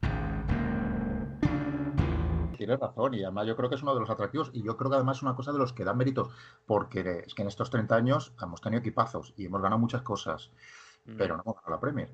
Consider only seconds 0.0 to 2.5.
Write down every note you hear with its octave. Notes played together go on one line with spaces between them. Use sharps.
G#1 C#2 G#2
D1 C#2 F#2 A#3
D2 C#3 D4
A1 D#2 E3 F3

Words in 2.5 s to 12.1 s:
tienes razón. Y además yo creo que es uno de los atractivos. Y yo creo que además es una cosa de los que dan méritos. Porque es que en estos 30 años hemos tenido equipazos y hemos ganado muchas cosas. Mm. Pero no hemos ganado la Premier.